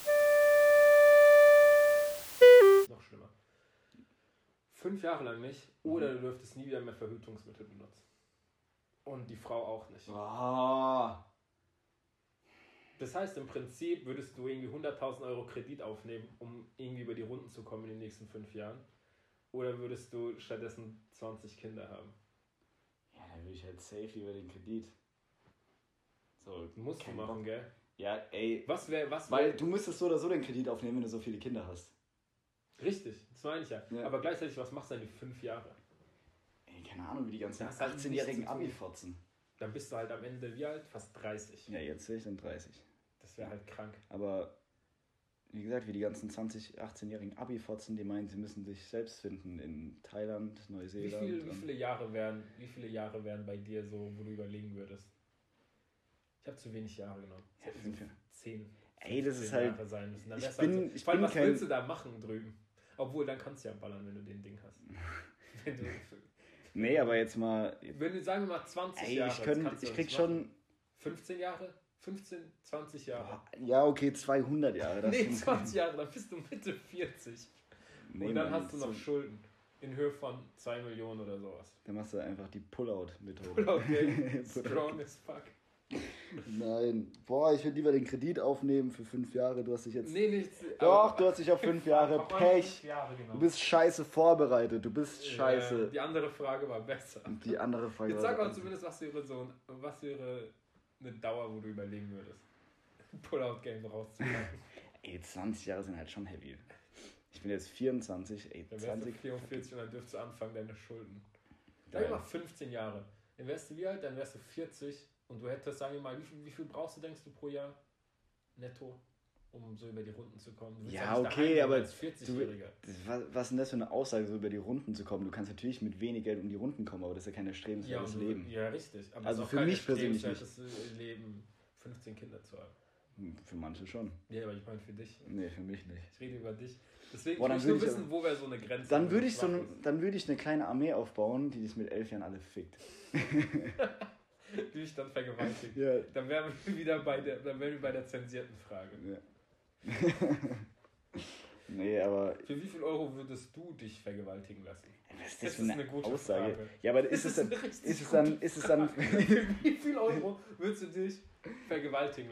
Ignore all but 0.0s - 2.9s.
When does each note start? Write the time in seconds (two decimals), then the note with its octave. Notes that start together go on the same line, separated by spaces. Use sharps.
0.07 D5
2.42 B4
2.61 G4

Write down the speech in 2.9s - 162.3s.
noch schlimmer. Fünf Jahre lang nicht. Mhm. Oder du dürftest nie wieder mehr Verhütungsmittel benutzen. Und die Frau auch nicht. Boah. Das heißt, im Prinzip würdest du irgendwie 100.000 Euro Kredit aufnehmen, um irgendwie über die Runden zu kommen in den nächsten fünf Jahren. Oder würdest du stattdessen 20 Kinder haben? Ja, dann würde ich halt safe lieber den Kredit. So, Musst du machen, Bock. gell? Ja, ey. Was wäre, was Weil wär, du müsstest so oder so den Kredit aufnehmen, wenn du so viele Kinder hast. Richtig, das meine ich ja. Ja. Aber gleichzeitig, was machst du denn die fünf Jahre? Ey, keine Ahnung, wie die ganzen Da hast du halt 18-jährigen nichts zu tun. Abi-Fotzen. Dann bist du halt am Ende wie alt? Fast 30. Ja, jetzt sehe ich dann 30. Das wäre halt krank. Aber wie gesagt, wie die ganzen 20-, 18-jährigen Abi-Fotzen, die meinen, sie müssen sich selbst finden in Thailand, Wie, Neuseeland. viel, wie viele Jahre wären, wie viele Jahre wären bei dir so, wo du überlegen würdest? Ich habe zu wenig Jahre genommen. Ja, Jahre. Zehn. Ey, das 15 ist halt- Jahre sein müssen. Dann ich wär's bin- halt so. ich Vor allem, was kein- willst du da machen drüben? Obwohl, dann kannst du ja ballern, wenn du den Ding hast. wenn, du, Nee, aber jetzt mal. wenn sagen wir mal 20 Ey, Jahre. ich, könnt, ich krieg schon. 15 Jahre? 15, 20 Jahre. Ja, okay, 200 Jahre. Das nee, sind- 20 Jahre, dann bist du Mitte 40. Nee, Und dann Mann, hast du noch Schulden. In Höhe von 2 Millionen oder sowas. Dann machst du einfach die Pull-Out-Methode. Pull-out Game. Pull-out. Strong as fuck. Nein. Boah, ich würde lieber den Kredit aufnehmen für fünf Jahre. Du hast dich jetzt. Nee, nichts. Doch, du hast dich auf fünf Jahre. Pech. fünf Jahre, genau. Du bist scheiße vorbereitet. Du bist Ja, scheiße. die andere Frage war besser. Die andere Frage. Jetzt sag mal zumindest, was wäre so ein, was wäre eine Dauer, wo du überlegen würdest, Pull-out-Game rauszupacken. Ey, 20 Jahre sind halt schon heavy. Ich bin jetzt 24, ey, Dann wärst du 20. 44 und dann dürftest du anfangen, deine Schulden. Sag mal 15 Jahre. Dann wärst du wie alt? Dann wärst du 40 und du hättest, sagen wir mal, wie viel, wie viel brauchst du, denkst du, pro Jahr netto, um so über die Runden zu kommen? Ja, nicht okay, aber als 40-Jähriger. Das, was, was ist denn das für eine Aussage, so über die Runden zu kommen? Du kannst natürlich mit wenig Geld um die Runden kommen, aber das ist ja kein Ja, erstrebenswertes du- Leben. ja, richtig. Aber Also für mich persönlich erstrebenswertes Leben, 15 Kinder zu haben. Hm, Für manche schon. Ja, aber ich meine für dich. Nee, für mich nicht. Ich rede über dich. Deswegen Boah, dann ich nur würd ich wissen, wo wäre so eine Grenze. Dann würde ich, so ein, dann würde ich eine kleine Armee aufbauen, die dich mit elf Jahren alle fickt. die ich dann vergewaltigt. Ja. Dann wären wir wieder bei der, dann wären wir bei der zensierten Frage. ja. nee, aber Für wie viel Euro würdest du dich vergewaltigen lassen? was ist Das das, für ist eine, eine gute Aussage? Frage. Ja, aber ist es dann, ist es dann, ist es dann, Für wie viel Euro würdest du dich vergewaltigen